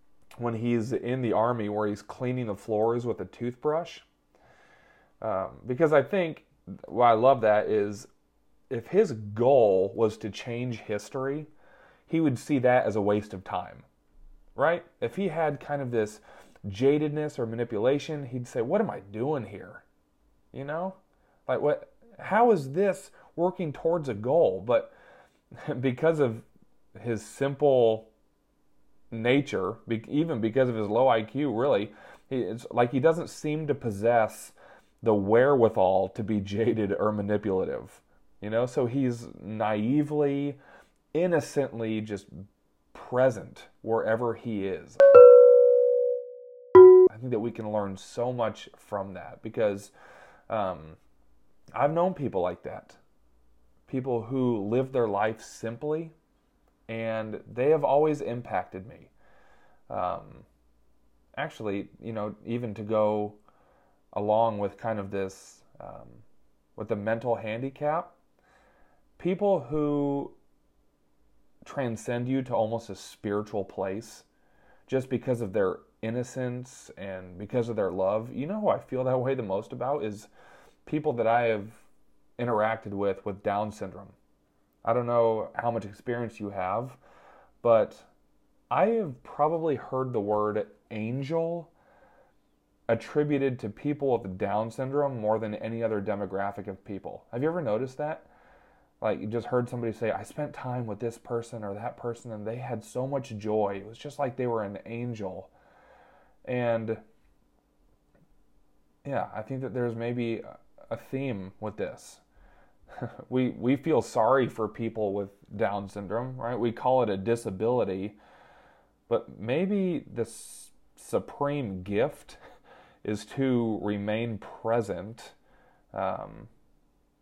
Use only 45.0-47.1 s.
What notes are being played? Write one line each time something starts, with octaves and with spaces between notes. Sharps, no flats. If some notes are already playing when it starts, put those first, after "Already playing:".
Already playing: C#5
B4
F#4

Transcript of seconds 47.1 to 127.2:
I think that we can learn so much from that because um, I've known people like that. People who live their life simply and they have always impacted me. Um, actually, you know, even to go along with kind of this, um, with the mental handicap, people who transcend you to almost a spiritual place just because of their innocence and because of their love. You know who I feel that way the most about is people that I have interacted with with Down syndrome. I don't know how much experience you have, but I have probably heard the word angel attributed to people with Down syndrome more than any other demographic of people. Have you ever noticed that? Like, you just heard somebody say, I spent time with this person or that person and they had so much joy. It was just like they were an angel. And yeah, I think that there's maybe a theme with this. we we feel sorry for people with Down syndrome, right? We call it a disability, but maybe the supreme gift is to remain present um,